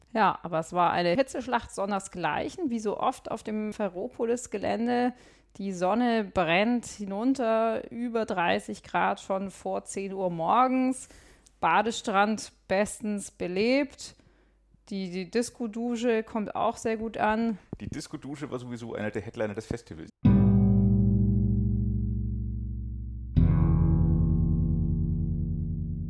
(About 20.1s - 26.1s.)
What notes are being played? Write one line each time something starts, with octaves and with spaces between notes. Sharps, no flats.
B1 A2 G3 B3
F#1 E2 B2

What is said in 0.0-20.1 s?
Ja, aber es war eine Hitzeschlacht sondersgleichen, wie so oft auf dem Ferropolis-Gelände. Die Sonne brennt hinunter, über 30 Grad schon vor 10 Uhr morgens. Badestrand bestens belebt. Die, die Disco-Dusche kommt auch sehr gut an. Die Disco-Dusche war sowieso einer der Headliner des Festivals.